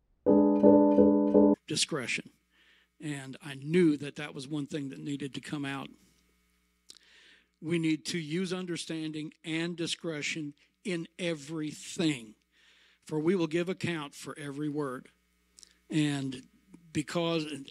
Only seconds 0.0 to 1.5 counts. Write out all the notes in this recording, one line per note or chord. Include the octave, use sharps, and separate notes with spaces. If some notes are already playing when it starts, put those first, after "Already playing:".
G#3 D4 G#4 B4
G#3 D4 G#4 B4
G#3 D4 G#4 B4
G#3 D4 G#4 B4